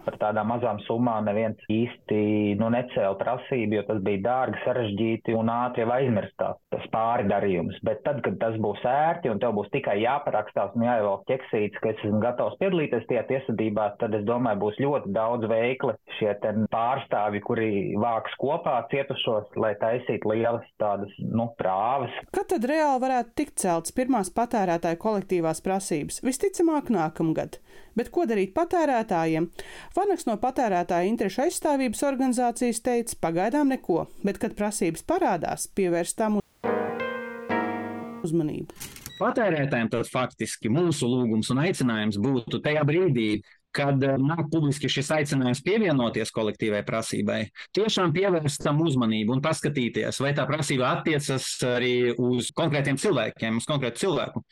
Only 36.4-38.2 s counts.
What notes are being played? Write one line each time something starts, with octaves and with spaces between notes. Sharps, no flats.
G#2 G3 G#3 A#3 A#4 B4
C5
G#2 A#3 E4 A#4